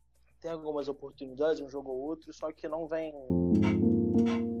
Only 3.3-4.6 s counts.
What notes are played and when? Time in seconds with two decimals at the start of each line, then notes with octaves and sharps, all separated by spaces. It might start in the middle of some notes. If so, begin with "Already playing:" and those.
Already playing: F2
3.51 G#2
3.82 A#3
4.14 A#3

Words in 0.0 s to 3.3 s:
têm algumas oportunidades, um jogo ou outro, só que não vem,